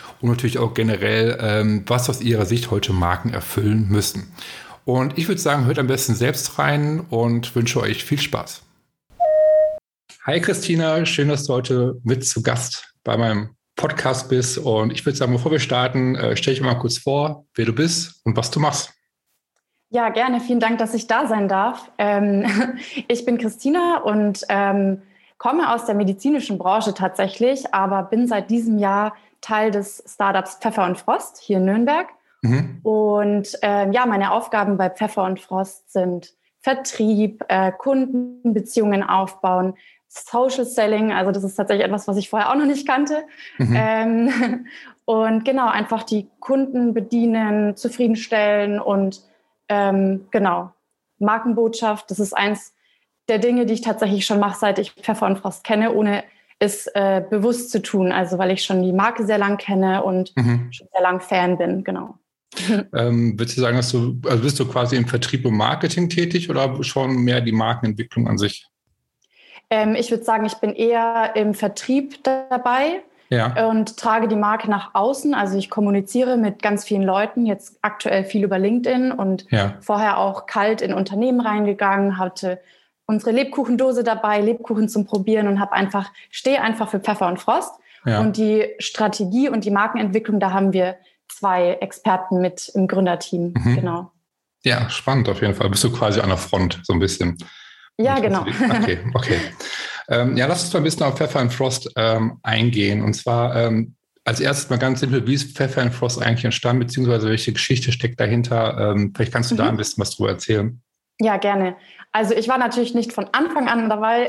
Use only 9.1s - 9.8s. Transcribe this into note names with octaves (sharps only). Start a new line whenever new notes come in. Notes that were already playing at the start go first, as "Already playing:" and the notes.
F5
D#5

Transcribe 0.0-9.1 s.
und natürlich auch generell, ähm, was aus ihrer Sicht heute Marken erfüllen müssen. Und ich würde sagen, hört am besten selbst rein und wünsche euch viel Spaß.